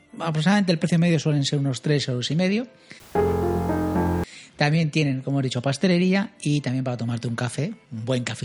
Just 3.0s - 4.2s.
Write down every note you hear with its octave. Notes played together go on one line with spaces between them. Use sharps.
F1 G#4
F4
F3
D#4
F2